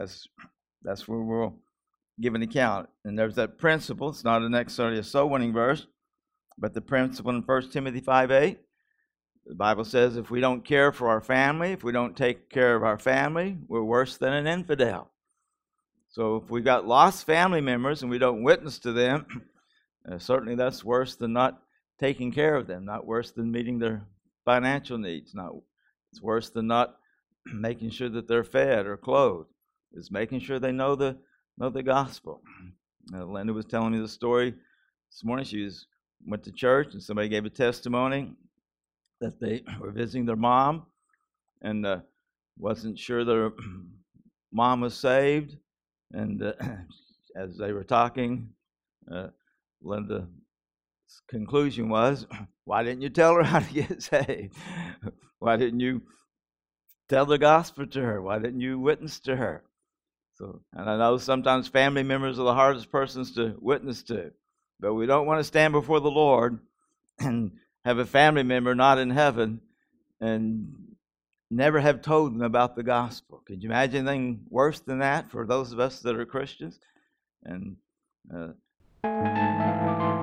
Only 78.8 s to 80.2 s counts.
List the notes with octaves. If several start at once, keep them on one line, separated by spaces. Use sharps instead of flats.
A3 G#5
G#2 G#5
G#2 A5
E3
E5
E3 F5
E3 D6
E3 C6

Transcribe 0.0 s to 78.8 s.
That's that's where we'll give an account. And there's that principle. It's not necessarily a soul winning verse, but the principle in 1 Timothy 5 8. The Bible says if we don't care for our family, if we don't take care of our family, we're worse than an infidel. So if we've got lost family members and we don't witness to them, uh, certainly that's worse than not taking care of them, not worse than meeting their financial needs. Not it's worse than not making sure that they're fed or clothed. It's making sure they know the know the gospel. Uh, Linda was telling me the story this morning. She was, went to church and somebody gave a testimony that they were visiting their mom and uh, wasn't sure their mom was saved. And uh, as they were talking, uh, Linda's conclusion was, Why didn't you tell her how to get saved? Why didn't you tell the gospel to her? Why didn't you witness to her? So, and I know sometimes family members are the hardest persons to witness to, but we don't want to stand before the Lord and have a family member not in heaven and never have told them about the gospel. Could you imagine anything worse than that for those of us that are Christians? And uh,